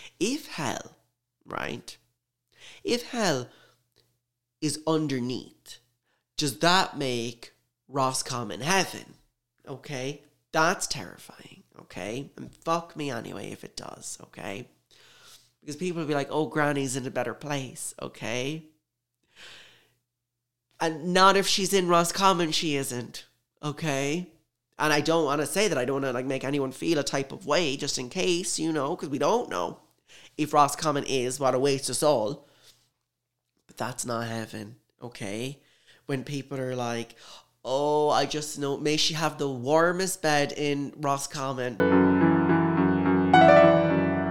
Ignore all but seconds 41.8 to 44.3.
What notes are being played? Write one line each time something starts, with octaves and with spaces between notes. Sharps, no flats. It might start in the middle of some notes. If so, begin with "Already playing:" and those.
Already playing: F#2 E3 A4 B4
F#2
E3
E3
F#2
F#2
E3 F#5
E5
D5
E5
E3
F#2